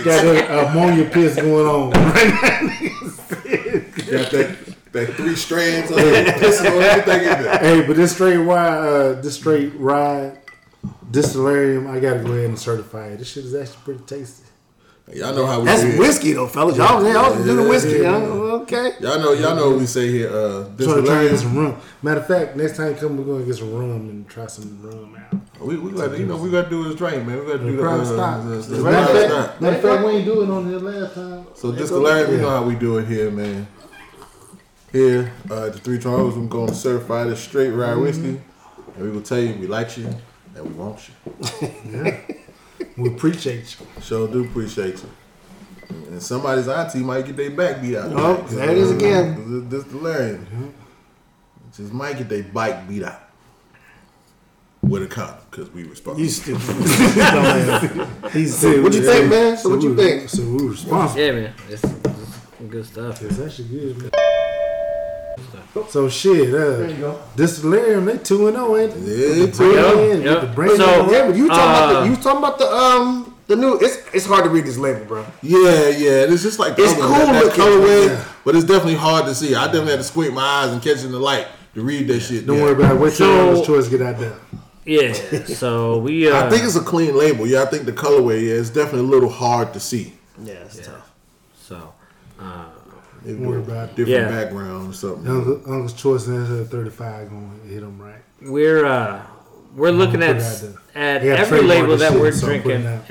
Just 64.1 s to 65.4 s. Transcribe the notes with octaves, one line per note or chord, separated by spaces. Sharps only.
D5 E5